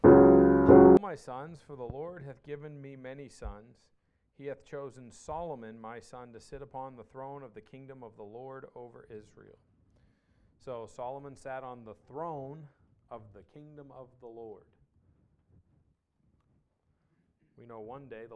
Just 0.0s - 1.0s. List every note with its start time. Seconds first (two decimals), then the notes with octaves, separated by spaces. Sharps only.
0.04 C#2 C#3 F#3 C#4
0.68 C#2 C#3 F#3 C#4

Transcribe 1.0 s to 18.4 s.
my sons, for the Lord hath given me many sons, he hath chosen Solomon, my son, to sit upon the throne of the kingdom of the Lord over Israel. So Solomon sat on the throne of the kingdom of the Lord. we know one day the